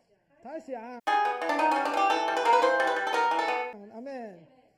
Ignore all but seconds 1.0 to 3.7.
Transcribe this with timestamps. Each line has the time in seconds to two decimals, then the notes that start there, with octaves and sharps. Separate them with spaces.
1.07 G3 G#4
1.25 B3
1.42 E3
1.49 D4
1.59 B3 D#4
1.71 G3 C#4
1.85 D4
1.93 E3 G4
2.10 E3 A4
2.28 G3
2.37 B4
2.45 A#3 A#4
2.53 B4
2.62 E3 C5
2.80 G3
2.87 B4
2.96 G3
3.07 A4
3.13 B3 A#4
3.31 E3
3.39 A4
3.48 B3